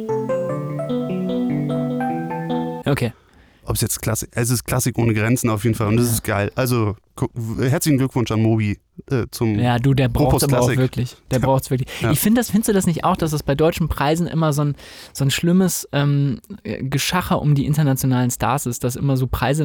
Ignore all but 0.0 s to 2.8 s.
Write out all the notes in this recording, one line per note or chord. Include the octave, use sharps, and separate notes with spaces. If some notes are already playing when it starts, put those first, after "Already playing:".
Already playing: A3
C3 A4
F#3 C5
D3 D5
D3
E5
B3
F#3
B3
D3
B3 E5
B3
G5
E3
E3 A5
B3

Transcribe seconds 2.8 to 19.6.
Okay. Ob es jetzt Klassik, es ist Klassik ohne Grenzen auf jeden Fall und es ist geil. Also herzlichen Glückwunsch an Mobi äh, zum Ja, du, der braucht aber auch wirklich. Der Ja. braucht's wirklich. Ja. Ich finde das, findest du das nicht auch, dass es bei deutschen Preisen immer so ein, so ein schlimmes ähm, äh, Geschacher um die internationalen Stars ist, dass immer so Preise